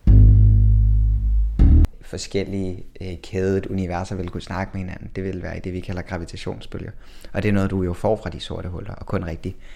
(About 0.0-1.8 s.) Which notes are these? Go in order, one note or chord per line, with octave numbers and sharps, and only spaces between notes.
G#1
D#1 D#3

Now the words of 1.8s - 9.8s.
forskellige øh, kædet universer vil kunne snakke med hinanden, det vil være i det, vi kalder gravitationsbølger. Og det er noget, du jo får fra de sorte huller, og kun rigtig